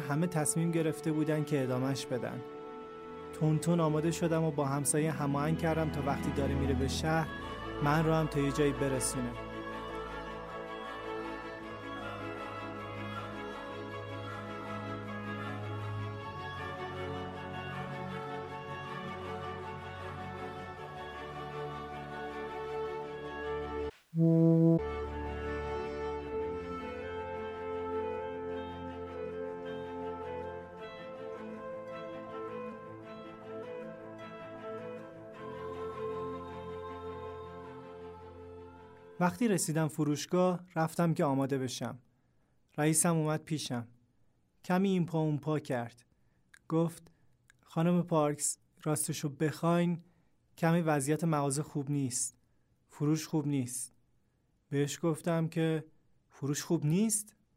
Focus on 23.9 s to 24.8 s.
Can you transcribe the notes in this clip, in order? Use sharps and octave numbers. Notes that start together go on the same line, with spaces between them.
E3